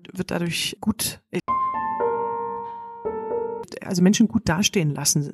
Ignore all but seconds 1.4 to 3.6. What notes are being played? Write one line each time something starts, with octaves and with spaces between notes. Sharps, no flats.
C6
A5
A#4
A4
A#4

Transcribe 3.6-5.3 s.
also Menschen gut dastehen lassen.